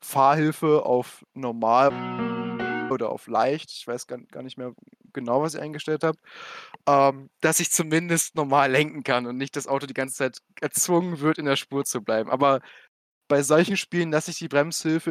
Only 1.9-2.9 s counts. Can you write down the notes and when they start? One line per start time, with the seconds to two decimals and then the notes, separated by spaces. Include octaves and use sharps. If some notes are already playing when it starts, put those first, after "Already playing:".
Already playing: B2 F#3
2.19 A#3
2.60 G#3 F#4
2.71 D#4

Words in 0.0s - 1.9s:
Fahrhilfe auf normal